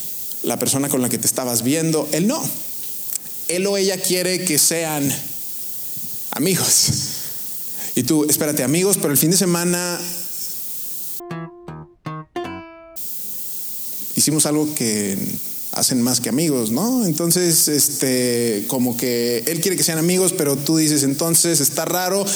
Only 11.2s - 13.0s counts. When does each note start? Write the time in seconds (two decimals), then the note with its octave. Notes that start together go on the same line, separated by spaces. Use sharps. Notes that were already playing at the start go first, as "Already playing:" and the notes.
Already playing: F4
11.31 E3
11.68 D#2
12.06 D#3
12.36 F4
12.44 F#2 E4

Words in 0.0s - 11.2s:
la persona con la que te estabas viendo, él no. Él o ella quiere que sean amigos. Y tú, espérate, amigos, pero el fin de semana